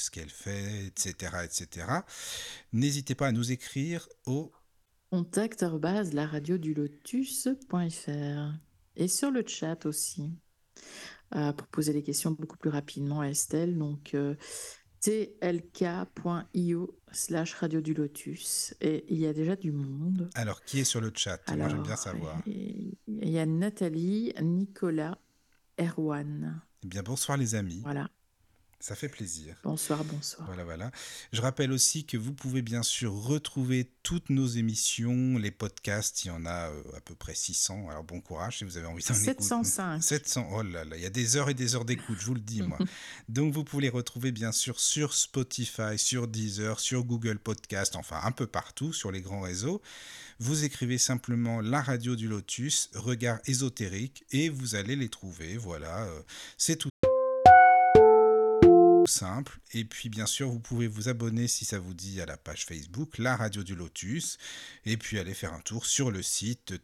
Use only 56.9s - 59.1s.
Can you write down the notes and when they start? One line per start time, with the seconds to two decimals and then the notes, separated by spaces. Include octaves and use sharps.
57.03 C5
57.46 F#5
57.95 A4
58.63 F4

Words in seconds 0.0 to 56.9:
ce qu'elle fait, etc., etc., n'hésitez pas à nous écrire au Contact la radio du lotus.fr. Et sur le chat aussi, euh, pour poser des questions beaucoup plus rapidement à Estelle. Donc, tlk.io slash radio du lotus. Et il y a déjà du monde. Alors, qui est sur le chat? Moi, j'aime bien savoir. Il y a Nathalie, Nicolas, Erwan. Eh bien, bonsoir les amis. Voilà. Ça fait plaisir. Bonsoir, bonsoir. Voilà, voilà. Je rappelle aussi que vous pouvez bien sûr retrouver toutes nos émissions, les podcasts, il y en a euh, à peu près 600. Alors bon courage si vous avez envie d'en écouter. 705. 700, oh là là, il y a des heures et des heures d'écoute, je vous le dis moi. Donc vous pouvez les retrouver bien sûr sur Spotify, sur Deezer, sur Google Podcast, enfin un peu partout sur les grands réseaux. Vous écrivez simplement la radio du Lotus, regard ésotérique, et vous allez les trouver. Voilà, euh, c'est tout